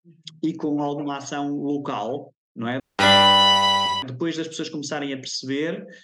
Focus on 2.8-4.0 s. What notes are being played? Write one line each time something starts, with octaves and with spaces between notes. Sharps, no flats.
G2 D4 B5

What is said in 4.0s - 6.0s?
Depois das pessoas começarem a perceber,